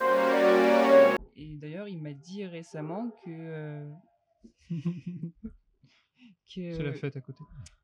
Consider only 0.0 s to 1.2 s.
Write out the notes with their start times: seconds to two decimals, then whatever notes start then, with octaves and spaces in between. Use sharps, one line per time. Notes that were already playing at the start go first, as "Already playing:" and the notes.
Already playing: G3 A#3 C#4 F#4 C5
0.33 D5
0.85 C3 F3 G#3 C4 C#5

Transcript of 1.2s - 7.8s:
Et d'ailleurs, il m'a dit récemment que... que C'est la fête à côté.